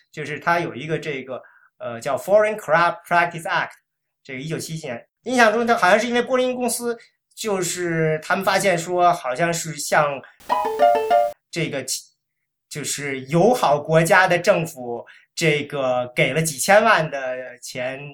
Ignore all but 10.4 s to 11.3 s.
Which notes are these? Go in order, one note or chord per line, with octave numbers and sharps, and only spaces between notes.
D#5 G#5 B5
A4
D5 F5
A4
D5 F5